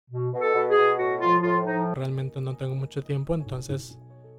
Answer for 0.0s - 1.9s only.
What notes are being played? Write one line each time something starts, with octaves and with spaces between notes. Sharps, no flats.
B2
B2
A4
B2
G#4
B2
A2 F#4
F3 F4
A2 F4
F3 D#4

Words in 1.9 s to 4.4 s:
realmente no tengo mucho tiempo, entonces